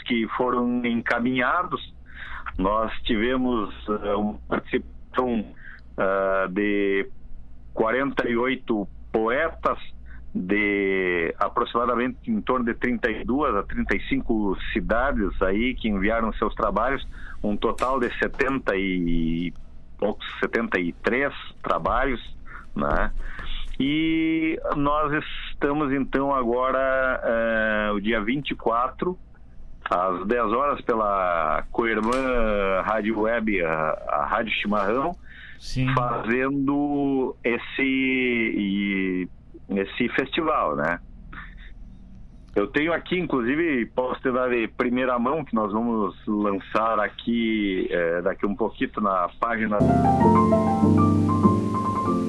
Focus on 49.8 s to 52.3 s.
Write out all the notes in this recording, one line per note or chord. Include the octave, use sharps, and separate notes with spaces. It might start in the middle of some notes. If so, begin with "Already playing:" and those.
Already playing: E2 C3 G3 A#3 F4 C5 E5
F5
G5
G2 F3 A3 A#5
C6
E5
G5
G1 G2 E3 A3
D6
C6
A2 G3 D4 F4 C6
C6
C6
C6
F3 A3 C4 D6